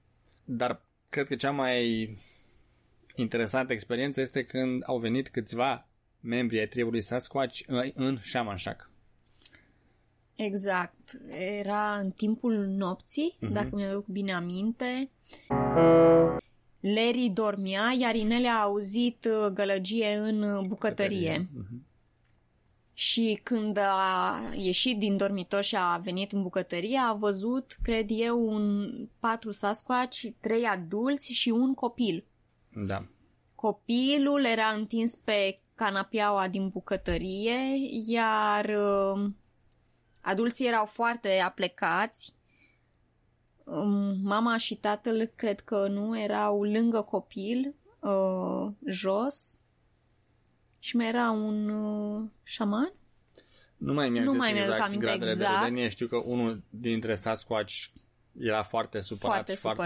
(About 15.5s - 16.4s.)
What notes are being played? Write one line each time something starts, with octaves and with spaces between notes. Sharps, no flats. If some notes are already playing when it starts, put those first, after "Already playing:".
Already playing: C#2 B2 F#3 C#4 G#4
E3